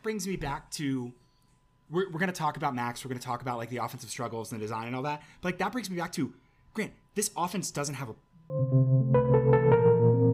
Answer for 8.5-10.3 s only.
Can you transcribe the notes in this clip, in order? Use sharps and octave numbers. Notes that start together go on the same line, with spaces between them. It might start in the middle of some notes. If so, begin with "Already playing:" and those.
Already playing: D3 C5
C3
C3
C3
A3
C2 B4
C3
A4
C3
E3 A4
A#2 A#4
F3
A#2
C4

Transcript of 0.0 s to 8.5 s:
brings me back to we're, we're going to talk about Max. We're going to talk about like the offensive struggles and the design and all that. But like that brings me back to Grant. This offense doesn't have a